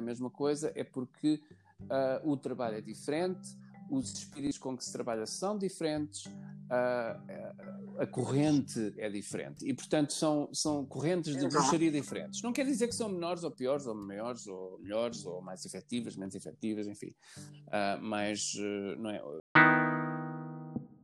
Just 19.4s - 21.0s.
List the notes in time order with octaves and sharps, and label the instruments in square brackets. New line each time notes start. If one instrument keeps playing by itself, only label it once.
[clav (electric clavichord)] D#3 B3 D#4 E4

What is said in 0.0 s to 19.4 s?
a mesma coisa é porque o trabalho é diferente, os espíritos com que se trabalha são diferentes, a, corrente é diferente e, portanto, são, são correntes de bruxaria diferentes. Não quer dizer que são menores ou piores, ou maiores ou melhores, ou mais efetivas, menos efetivas, enfim. Uh, mas uh, não é,